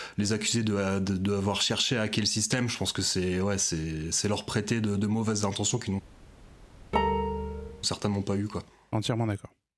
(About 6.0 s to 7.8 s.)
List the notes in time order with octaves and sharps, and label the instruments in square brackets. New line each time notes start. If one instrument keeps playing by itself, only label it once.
[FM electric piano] D2 G3 A#4 [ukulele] A4 A#5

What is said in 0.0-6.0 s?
les accuser de, de, de avoir cherché à hacker le système. Je pense que c'est ouais, c'est c'est leur prêter de, de mauvaises intentions qu'ils n'ont